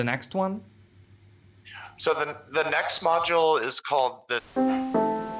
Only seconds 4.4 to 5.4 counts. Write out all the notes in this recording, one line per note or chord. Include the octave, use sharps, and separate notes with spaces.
C4
A3